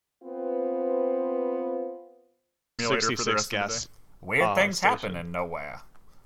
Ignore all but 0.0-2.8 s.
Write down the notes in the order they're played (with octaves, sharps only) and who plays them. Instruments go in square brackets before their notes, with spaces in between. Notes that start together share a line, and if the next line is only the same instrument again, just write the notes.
[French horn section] B3 C4 F4 B4 C5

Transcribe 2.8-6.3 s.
simulator for the 66 rest gas. of Weird uh, things station. happen in nowhere.